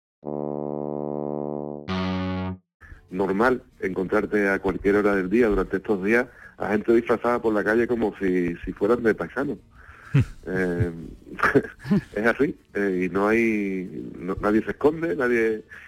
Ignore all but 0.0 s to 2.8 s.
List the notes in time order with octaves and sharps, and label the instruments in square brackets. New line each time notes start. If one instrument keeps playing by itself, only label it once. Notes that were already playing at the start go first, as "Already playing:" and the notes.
[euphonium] D2
[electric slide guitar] F#2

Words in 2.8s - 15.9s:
normal encontrarte a cualquier hora del día durante estos días a gente disfrazada por la calle como si, si fueran de paisanos. Eh, es así eh, y no hay no- nadie se esconde nadie